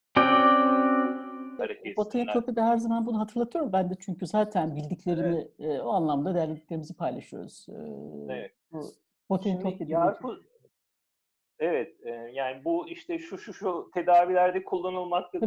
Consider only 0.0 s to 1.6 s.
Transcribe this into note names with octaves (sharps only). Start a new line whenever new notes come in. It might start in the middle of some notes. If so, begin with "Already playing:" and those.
C4 C#4 F#4 D5 G5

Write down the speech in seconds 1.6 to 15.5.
hareket etsinler. Botanitopya'da her zaman bunu hatırlatıyorum. Ben de çünkü zaten bildiklerimi e, o anlamda derlediklerimizi paylaşıyoruz. E, Evet. Bu Şimdi yarpuz Evet, e, yani bu işte şu şu şu tedavilerde kullanılmaktadır